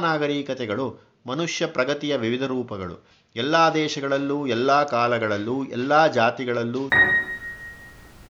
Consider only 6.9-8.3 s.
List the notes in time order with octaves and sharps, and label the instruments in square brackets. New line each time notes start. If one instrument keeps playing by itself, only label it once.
[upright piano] A#6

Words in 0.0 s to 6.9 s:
ನಾಗರಿಕತೆಗಳು ಮನುಷ್ಯ ಪ್ರಗತಿಯ ವಿವಿಧ ರೂಪಗಳು. ಎಲ್ಲ ದೇಶಗಳಲ್ಲೂ, ಎಲ್ಲ ಕಾಲಗಳಲ್ಲೂ, ಎಲ್ಲ ಜಾತಿಗಳಲ್ಲೂ,